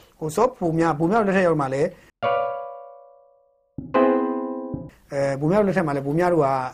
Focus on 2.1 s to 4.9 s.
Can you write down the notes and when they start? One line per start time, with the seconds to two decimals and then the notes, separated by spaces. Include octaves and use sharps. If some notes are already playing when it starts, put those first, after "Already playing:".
2.23 B4 C#5 D5 F5
3.94 B3 C4 E4 G#4 B4 C5